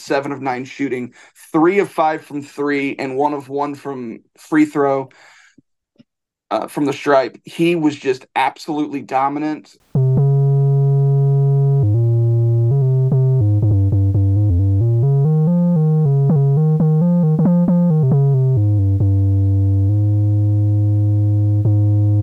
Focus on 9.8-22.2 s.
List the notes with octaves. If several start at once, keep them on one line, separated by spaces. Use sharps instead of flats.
C3
C#3
G#2
A#2
C#3
C3
C3
G#2
G#2
G2
G2
G2
G#2
F2
G2
A#2
C#3
D#3
F3
D#3
C#3
D#3
C#3
D#3
D#3
F3
D#3
D#3
F3
F3
D#3
C3
C#3
C3
G#2
G2
G2
G#2
G#2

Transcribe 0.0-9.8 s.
seven of nine shooting, three of five from three, and one of one from free throw. Uh, from the stripe, he was just absolutely dominant.